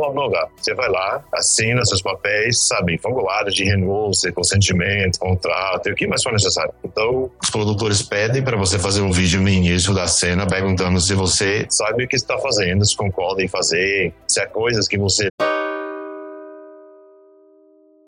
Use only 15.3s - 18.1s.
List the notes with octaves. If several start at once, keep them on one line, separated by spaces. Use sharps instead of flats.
D#4 G4 B4 C#5 D#5